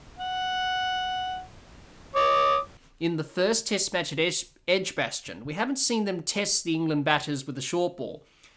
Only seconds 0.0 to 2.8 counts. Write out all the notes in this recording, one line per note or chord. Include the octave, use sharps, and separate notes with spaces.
F#5
C#5 D6 D#6